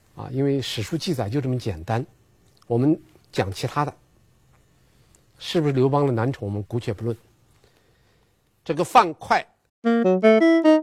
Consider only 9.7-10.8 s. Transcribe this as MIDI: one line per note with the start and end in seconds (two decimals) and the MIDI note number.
9.85 10.02 58
10.04 10.16 54
10.23 10.36 57
10.41 10.59 64
10.64 10.76 63